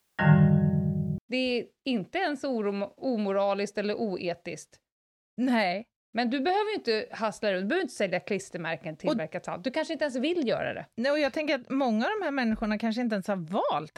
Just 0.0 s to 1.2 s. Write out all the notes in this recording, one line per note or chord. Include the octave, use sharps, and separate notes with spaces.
F#2 A2 D3 D#3 F3 G3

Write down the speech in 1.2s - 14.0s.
Det är inte ens omoraliskt eller oetiskt. Nej. Men du behöver ju inte hassla runt, du behöver inte sälja klistermärken tillverkat av. Du kanske inte ens vill göra det. Nej, och jag tänker att många av de här människorna kanske inte ens har valt